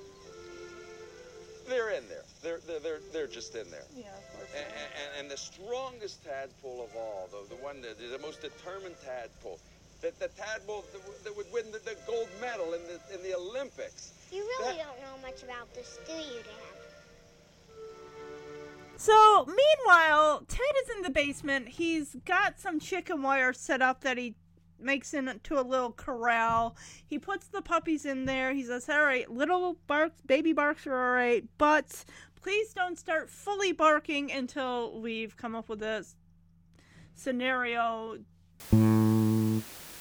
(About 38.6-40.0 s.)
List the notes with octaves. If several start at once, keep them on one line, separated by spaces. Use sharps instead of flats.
A2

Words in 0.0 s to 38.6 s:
They're in there. They're they're they're, they're just in there. yeah of course And, and, and the strongest tadpole of all, the, the one that the most determined tadpole, that the tadpole that, would- that would win the, the gold medal in the in the Olympics. you really That- don't know much about this do you dad So, meanwhile, Ted is in the basement. He's got some chicken wire set up that he makes into a little corral. He puts the puppies in there. He says, All right, little barks, baby barks are all right, but please don't start fully barking until we've come up with a scenario